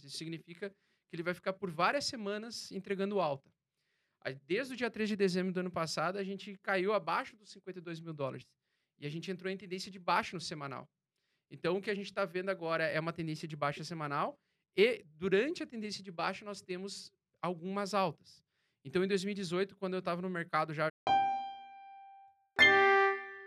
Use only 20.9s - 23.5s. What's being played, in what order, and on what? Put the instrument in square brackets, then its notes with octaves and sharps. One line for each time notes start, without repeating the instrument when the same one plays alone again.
[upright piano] G5
[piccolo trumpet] G4 [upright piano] A6 C7 G7